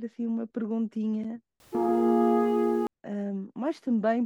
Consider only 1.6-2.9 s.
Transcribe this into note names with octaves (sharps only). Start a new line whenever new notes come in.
A#3 F4 G#4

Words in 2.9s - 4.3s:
um, mais também